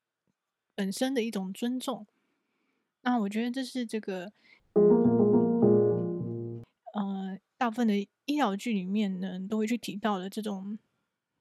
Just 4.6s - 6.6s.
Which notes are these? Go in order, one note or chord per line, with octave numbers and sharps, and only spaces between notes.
F3 G#3
A#3
A#2 A#3
G#3
F3 A#3
A#2 G#3
F3
A#2